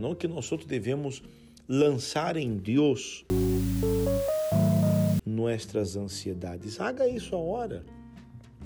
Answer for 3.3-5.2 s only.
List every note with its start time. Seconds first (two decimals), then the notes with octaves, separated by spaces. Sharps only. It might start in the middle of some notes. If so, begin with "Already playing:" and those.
Already playing: G#1 G#2 F#3 C#4 F#4
3.83 A4
4.06 C#5
4.28 D#5
4.52 G#2 D#3 F#3 A3 E5
4.83 D#5